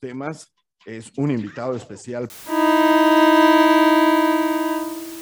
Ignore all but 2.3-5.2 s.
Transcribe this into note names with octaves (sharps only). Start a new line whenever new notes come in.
D#4 E4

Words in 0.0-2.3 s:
temas. Es un invitado especial